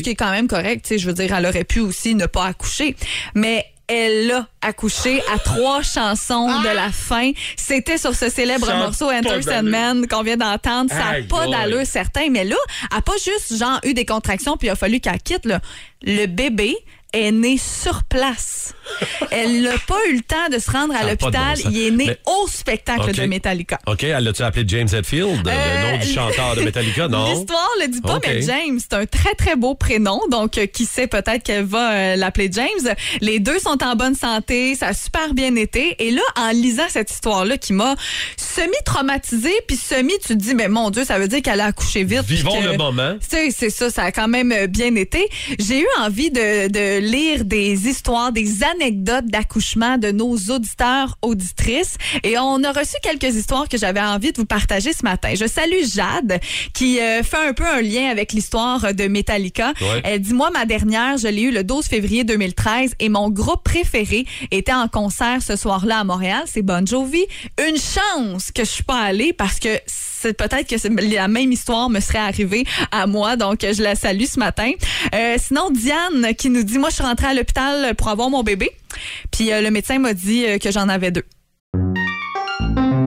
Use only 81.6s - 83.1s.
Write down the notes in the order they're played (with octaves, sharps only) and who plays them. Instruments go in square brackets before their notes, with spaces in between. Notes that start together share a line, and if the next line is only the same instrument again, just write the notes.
[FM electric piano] F#2
A#5
D6
C#6
G4
F6
A1
C4
C3